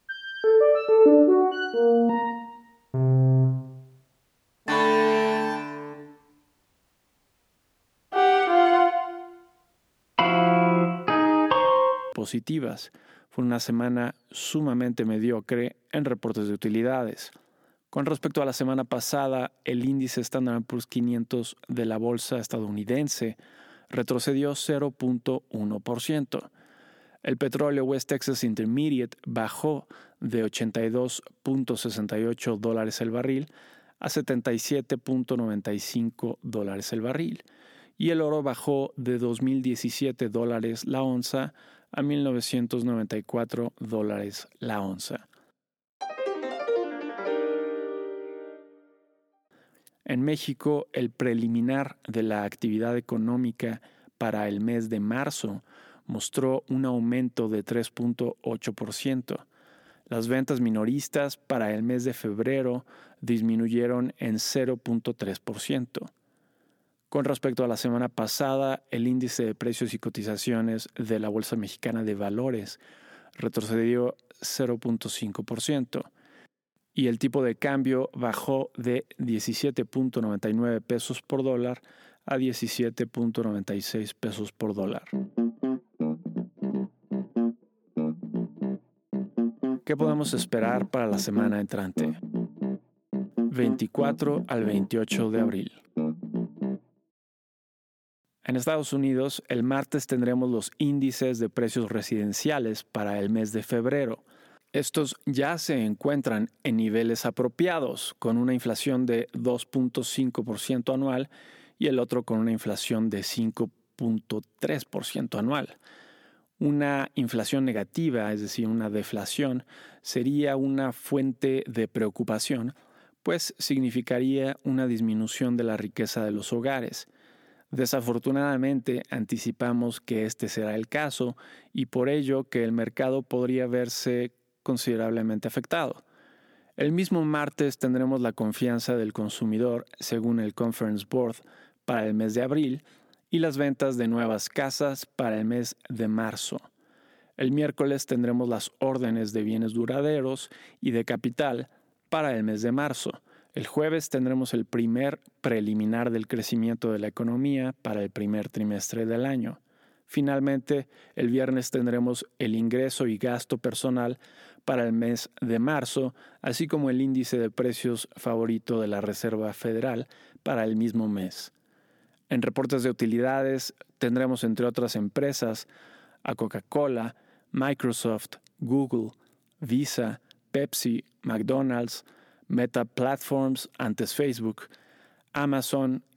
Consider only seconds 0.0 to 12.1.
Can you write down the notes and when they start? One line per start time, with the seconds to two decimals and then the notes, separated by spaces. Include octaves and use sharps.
0.09 G6
0.44 A4
0.60 D5
0.75 E6
0.89 A4
1.06 D4
1.28 F#4
1.52 F#6
1.74 A#3
2.09 A#5
2.94 C3
4.68 D3 A3 G5 A5 B5 C#6 A6
8.14 G4 F#5
8.50 F4 F#5
10.19 F3 E4 F#4 F5 B5
11.08 D#4 G#4
11.51 C5 A#5 C6 C#6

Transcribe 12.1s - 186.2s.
positivas. Fue una semana sumamente mediocre en reportes de utilidades. Con respecto a la semana pasada, el índice Standard Poor's 500 de la bolsa estadounidense retrocedió 0.1%. El petróleo West Texas Intermediate bajó de 82.68 dólares el barril a 77.95 dólares el barril y el oro bajó de 2.017 dólares la onza a 1.994 dólares la onza. En México, el preliminar de la actividad económica para el mes de marzo mostró un aumento de 3.8%. Las ventas minoristas para el mes de febrero disminuyeron en 0.3%. Con respecto a la semana pasada, el índice de precios y cotizaciones de la Bolsa Mexicana de Valores retrocedió 0.5% y el tipo de cambio bajó de 17.99 pesos por dólar a 17.96 pesos por dólar. ¿Qué podemos esperar para la semana entrante? 24 al 28 de abril. En Estados Unidos, el martes tendremos los índices de precios residenciales para el mes de febrero. Estos ya se encuentran en niveles apropiados, con una inflación de 2.5% anual y el otro con una inflación de 5.3% anual. Una inflación negativa, es decir, una deflación, sería una fuente de preocupación, pues significaría una disminución de la riqueza de los hogares. Desafortunadamente anticipamos que este será el caso y por ello que el mercado podría verse considerablemente afectado. El mismo martes tendremos la confianza del consumidor según el Conference Board para el mes de abril y las ventas de nuevas casas para el mes de marzo. El miércoles tendremos las órdenes de bienes duraderos y de capital para el mes de marzo. El jueves tendremos el primer preliminar del crecimiento de la economía para el primer trimestre del año. Finalmente, el viernes tendremos el ingreso y gasto personal para el mes de marzo, así como el índice de precios favorito de la Reserva Federal para el mismo mes. En reportes de utilidades tendremos, entre otras empresas, a Coca-Cola, Microsoft, Google, Visa, Pepsi, McDonald's, Meta Platforms, antes Facebook, Amazon,